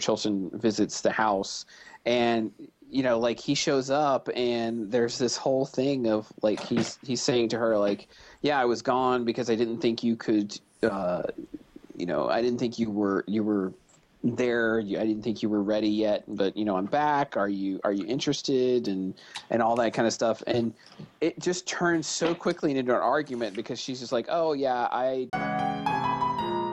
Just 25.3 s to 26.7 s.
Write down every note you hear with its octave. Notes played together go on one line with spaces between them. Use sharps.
C#3 E3 G#3 F#5
G5
C3 E3 A3 G#5
B5
B5
A#2 F3 G#3 A#5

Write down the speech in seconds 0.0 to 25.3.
Chilton visits the house, and you know, like he shows up, and there's this whole thing of like he's he's saying to her like, "Yeah, I was gone because I didn't think you could." Uh, you know, I didn't think you were you were there. I didn't think you were ready yet, but you know, I'm back. Are you are you interested and and all that kind of stuff? And it just turns so quickly into an argument because she's just like, oh yeah, I